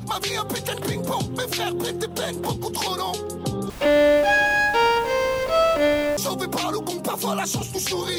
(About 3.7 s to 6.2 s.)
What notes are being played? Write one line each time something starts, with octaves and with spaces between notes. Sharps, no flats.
D4
G#5
A#4
C5
E5
D4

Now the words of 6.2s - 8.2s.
Sauvé par le con, parfois la chance nous sourit.